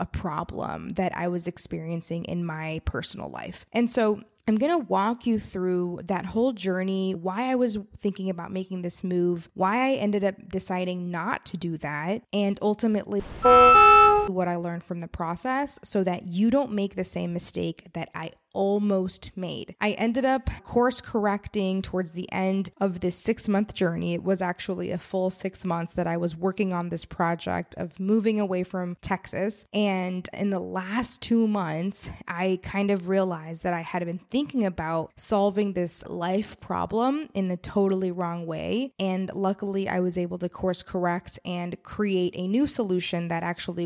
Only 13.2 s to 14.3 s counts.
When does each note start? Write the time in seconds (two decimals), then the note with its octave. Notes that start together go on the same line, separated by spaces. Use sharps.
13.45 B3 E6
13.74 G#4